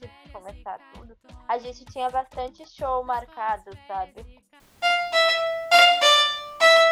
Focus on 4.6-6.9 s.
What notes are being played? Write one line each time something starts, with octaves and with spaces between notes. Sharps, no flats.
F5
E5
F5
D5
E5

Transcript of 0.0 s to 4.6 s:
de começar tudo, a gente tinha bastante show marcado, sabe?